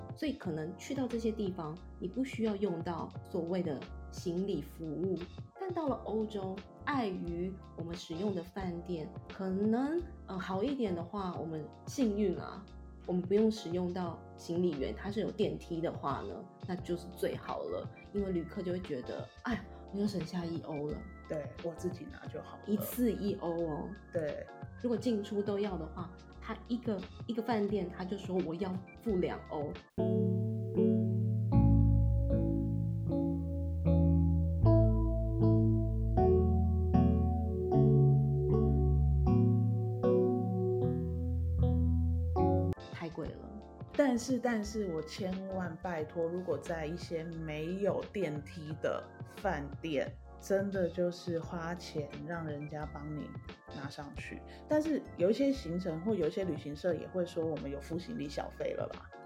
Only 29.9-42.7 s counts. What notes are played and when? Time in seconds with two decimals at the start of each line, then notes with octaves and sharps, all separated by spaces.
29.98 A2 F#3 A3
30.75 A2 F#3 A3
31.52 B1 A2 E3 C#4
32.30 B1 A2 E3 C#4
33.07 E2 E3 C#4
33.85 E2 E3 C#4
34.62 A1 A2 A3 E4
35.40 A1 A2 A3 E4
36.17 E2 B2 F#3 A3 F#4
36.94 E2 B2 F#3 A3 F#4
37.72 C#2 C#3 A3 F#4
38.49 C#2 C#3 A3 F#4
39.27 A2 F#3 B3 F#4
40.03 A2 F#3 B3 F#4
40.82 E2 B2 B3
41.59 E2 B2 B3
42.36 F#2 E3 C#4 F#4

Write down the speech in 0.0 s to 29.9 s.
所以可能去到这些地方，你不需要用到所谓的。行李服务，但到了欧洲，碍于我们使用的饭店可能呃好一点的话，我们幸运啊，我们不用使用到行李员，它是有电梯的话呢，那就是最好了，因为旅客就会觉得，哎呀，我又省下一欧了。对，我自己拿就好了，一次一欧哦。对，如果进出都要的话，他一个一个饭店他就说我要付两欧，